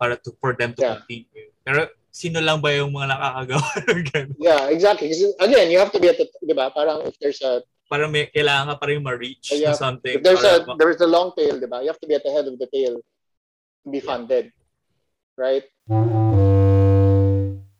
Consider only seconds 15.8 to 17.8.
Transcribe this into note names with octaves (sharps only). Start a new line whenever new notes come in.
A2
A#2
A2
G2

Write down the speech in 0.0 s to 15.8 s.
para to for them to yeah. continue. Pero sino lang ba yung mga nakakagawa ng ganun? Yeah, exactly. Again, you have to be at the, di ba? Parang if there's a parang may, kailangan ka pa rin ma-reach yeah, something. If there's a, ma- there's a long tail, di ba? You have to be at the head of the tail to be funded. Right?